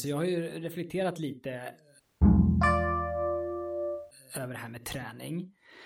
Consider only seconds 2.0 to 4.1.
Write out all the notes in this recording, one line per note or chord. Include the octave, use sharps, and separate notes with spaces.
B1 E2 F3 G#3
F4 D5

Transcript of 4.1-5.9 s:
över det här med träning.